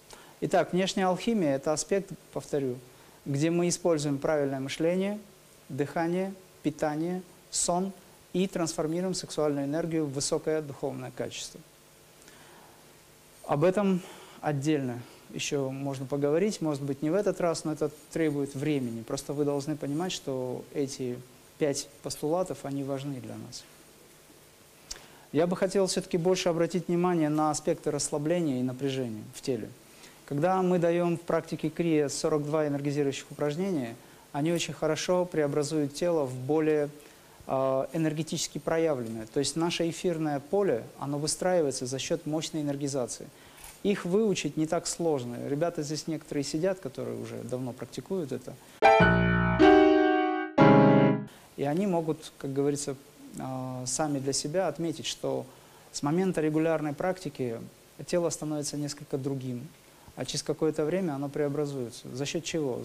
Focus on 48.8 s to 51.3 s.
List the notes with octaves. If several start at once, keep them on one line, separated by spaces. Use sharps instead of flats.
A4 E5 G5
A#1 F#6
D#4 F#4 G4 F#5
C3 D#3 G3 G#3 C#4